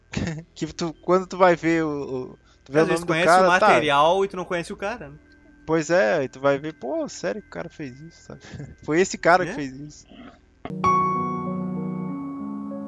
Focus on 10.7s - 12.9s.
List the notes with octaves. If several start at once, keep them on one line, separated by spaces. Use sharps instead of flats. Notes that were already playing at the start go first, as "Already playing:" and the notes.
Already playing: D#3 F#3
F#4 C#6
B3
F#3
D#3
C#4
G#3
C#5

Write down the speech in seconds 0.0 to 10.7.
que tu quando tu vai ver o, o- tu vê Às o nome conhece cara, o tá, material e tu não conhece o cara, né? pois é, aí tu vai ver, pô, sério que o cara fez isso, sabe? Foi esse cara É? que fez isso.